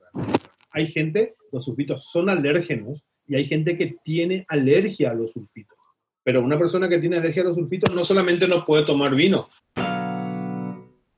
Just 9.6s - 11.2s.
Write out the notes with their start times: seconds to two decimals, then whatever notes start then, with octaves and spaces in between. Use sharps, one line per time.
9.77 B2 D3 F#3 B3 D#5 F5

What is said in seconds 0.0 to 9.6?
realmente. Hay gente, los sulfitos son alérgenos y hay gente que tiene alergia a los sulfitos. Pero una persona que tiene alergia a los sulfitos no solamente no puede tomar vino,